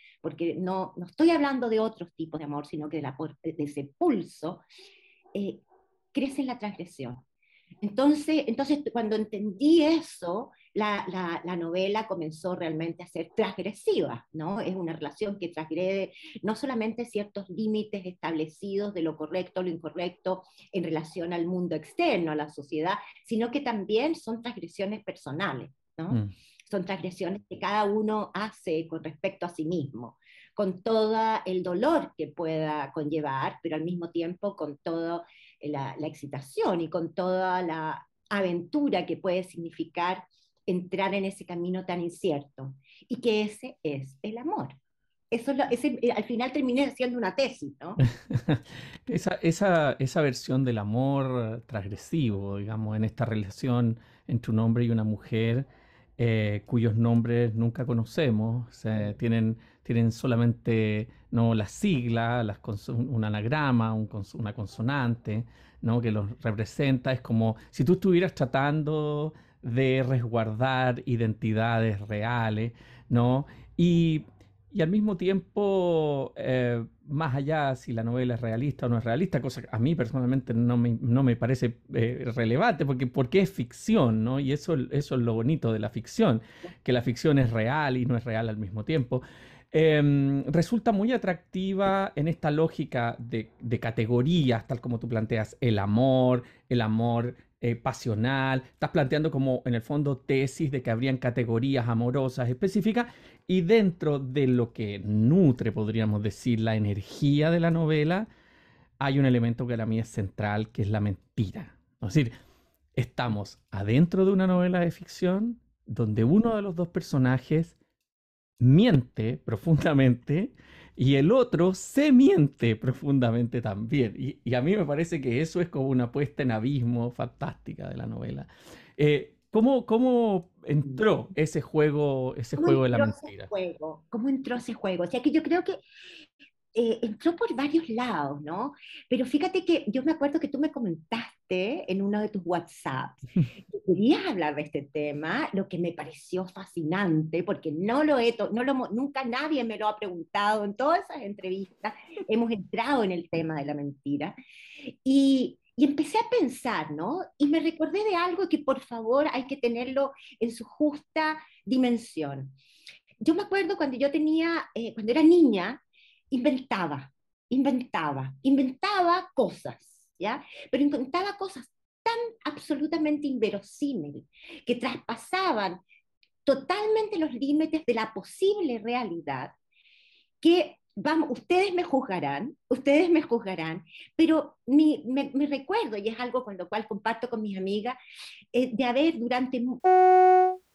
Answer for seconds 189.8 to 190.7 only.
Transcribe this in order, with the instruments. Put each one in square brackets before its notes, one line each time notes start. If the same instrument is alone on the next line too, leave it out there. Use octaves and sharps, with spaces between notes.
[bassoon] F#4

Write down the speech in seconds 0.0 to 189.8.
porque no, no estoy hablando de otros tipos de amor, sino que de, la, de ese pulso, eh, crece en la transgresión. Entonces, entonces cuando entendí eso, la, la, novela comenzó realmente a ser transgresiva, ¿no? Es una relación que transgrede no solamente ciertos límites establecidos de lo correcto, lo incorrecto en relación al mundo externo, a la sociedad, sino que también son transgresiones personales, ¿no? Mm. Son transgresiones que cada uno hace con respecto a sí mismo, con todo el dolor que pueda conllevar, pero al mismo tiempo con toda la, excitación y con toda la aventura que puede significar entrar en ese camino tan incierto. Y que ese es el amor. Eso eh, al final terminé haciendo una tesis, ¿no? esa, esa, esa, versión del amor transgresivo, digamos, en esta relación entre un hombre y una mujer, eh, cuyos nombres nunca conocemos, tienen, tienen solamente ¿no? las siglas, las un anagrama, una consonante, ¿no? que los representa. Es como si tú estuvieras tratando de resguardar identidades reales, ¿no? Y y al mismo tiempo, eh, más allá si la novela es realista o no es realista, cosa que a mí personalmente no me, no me parece eh, relevante, porque, porque es ficción, ¿no? Y eso, eso es lo bonito de la ficción, que la ficción es real y no es real al mismo tiempo. Em, resulta muy atractiva en esta lógica de, categorías, tal como tú planteas, el amor, el amor eh, pasional, estás planteando como en el fondo tesis de que habrían categorías amorosas específicas y dentro de lo que nutre, podríamos decir, la energía de la novela, hay un elemento que para mí es central, que es la mentira. Es decir, estamos adentro de una novela de ficción donde uno de los dos personajes miente profundamente y el otro se miente profundamente también. Y, a mí me parece que eso es como una puesta en abismo fantástica de la novela. Eh, ¿cómo, ¿cómo, entró ese juego, ese juego de la mentira? Juego? ¿Cómo entró ese juego? O sea que yo creo que eh, entró por varios lados, ¿no? Pero fíjate que yo me acuerdo que tú me comentaste en uno de tus WhatsApps que querías hablar de este tema, lo que me pareció fascinante, porque no lo he, no lo, nunca nadie me lo ha preguntado en todas esas entrevistas, hemos entrado en el tema de la mentira. Y, y empecé a pensar, ¿no? Y me recordé de algo que por favor hay que tenerlo en su justa dimensión. Yo me acuerdo cuando yo tenía, eh, cuando era niña, inventaba, inventaba, inventaba cosas, ¿ya? Pero inventaba cosas tan absolutamente inverosímiles que traspasaban totalmente los límites de la posible realidad que vamos, ustedes me juzgarán, ustedes me juzgarán, pero mi, me, recuerdo, y es algo con lo cual comparto con mis amigas, eh, de haber durante